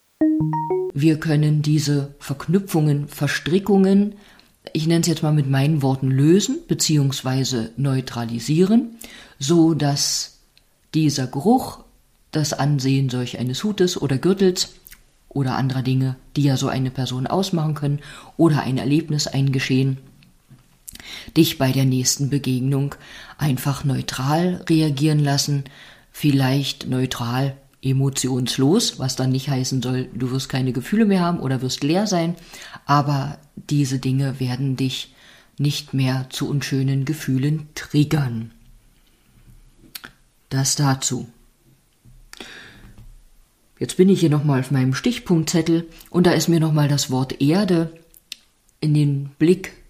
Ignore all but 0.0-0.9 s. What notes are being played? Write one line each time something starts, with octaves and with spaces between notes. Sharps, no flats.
D#4
D#3
A#5
F#4